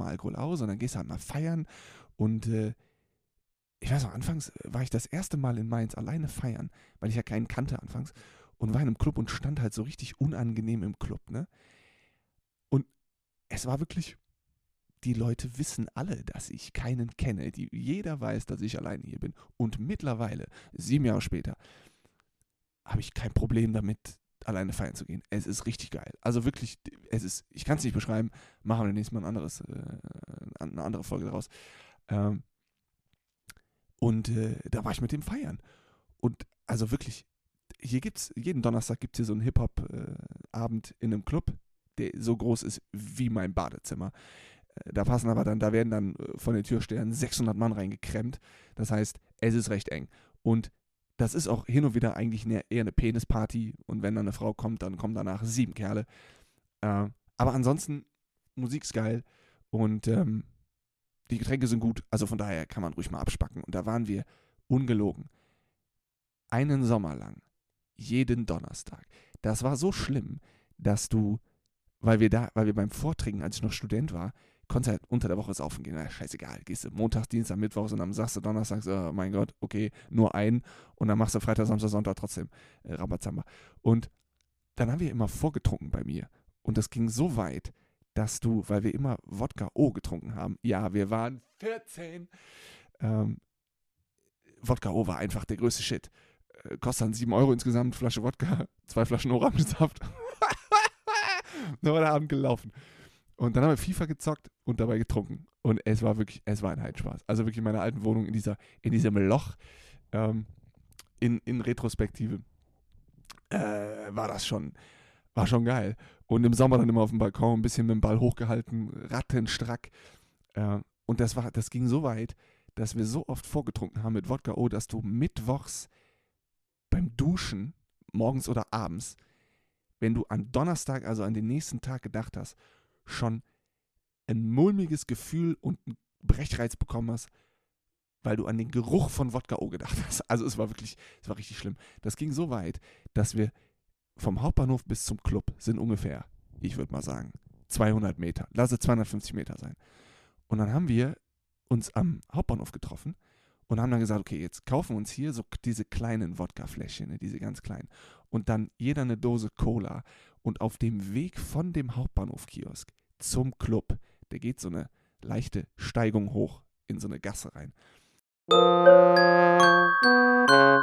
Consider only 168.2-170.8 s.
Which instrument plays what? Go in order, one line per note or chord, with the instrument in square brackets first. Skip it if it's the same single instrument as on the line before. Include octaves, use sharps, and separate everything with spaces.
[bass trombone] F3 [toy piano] A#4 B4 [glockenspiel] D#6
[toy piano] C5 C#5
[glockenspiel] G#6
C#6 G6
[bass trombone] B3 [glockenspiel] G6
[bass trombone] C#3 [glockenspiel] C6 F#6